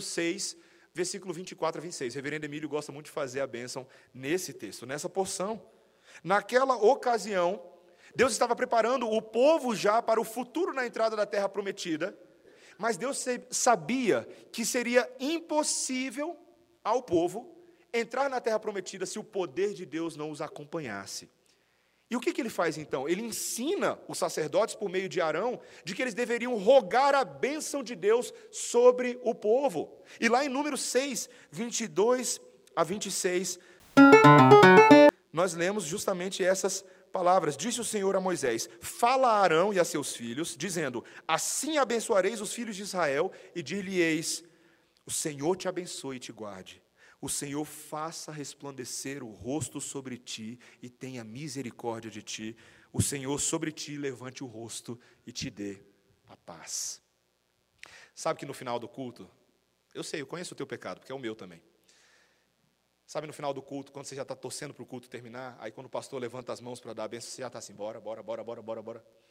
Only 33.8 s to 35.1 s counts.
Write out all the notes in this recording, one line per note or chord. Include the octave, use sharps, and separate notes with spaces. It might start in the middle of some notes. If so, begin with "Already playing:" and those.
C#4
A4
D3
C3
G#4
F#3
A4
D4